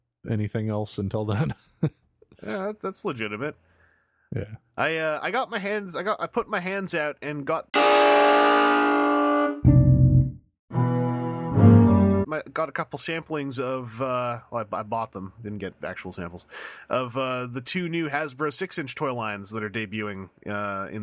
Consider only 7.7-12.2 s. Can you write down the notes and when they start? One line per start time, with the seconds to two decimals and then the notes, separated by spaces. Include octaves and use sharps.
7.76 D4 G#4
9.65 F1 B1 D4
10.72 B2 E3
11.52 F#1 G#2 C#3 F3 A#3
11.87 F#2 G3